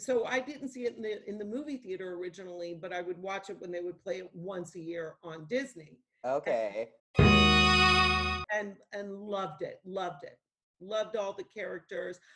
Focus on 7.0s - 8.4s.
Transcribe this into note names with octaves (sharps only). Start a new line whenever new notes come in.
D#2 D#3 G#3 F#4 D#6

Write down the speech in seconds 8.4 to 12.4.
and and loved it, loved it, loved all the characters.